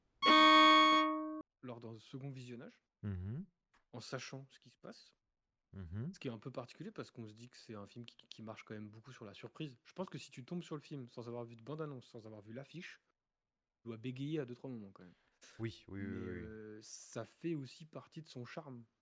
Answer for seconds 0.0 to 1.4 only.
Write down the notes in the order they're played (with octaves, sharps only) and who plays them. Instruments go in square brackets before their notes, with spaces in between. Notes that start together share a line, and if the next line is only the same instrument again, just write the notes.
[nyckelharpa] D#4 C#6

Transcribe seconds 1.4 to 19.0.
lors d'un second visionnage, Mhm. en sachant ce qui se passe. Mhm. Ce qui est un peu particulier parce qu'on se dit que c'est un film qui, qui marche quand même beaucoup sur la surprise. Je pense que si tu tombes sur le film sans avoir vu de bande-annonce, sans avoir vu l'affiche, tu dois bégayer à deux trois moments quand même. Oui, oui, oui, Mais oui, oui. euh, ça fait aussi partie de son charme.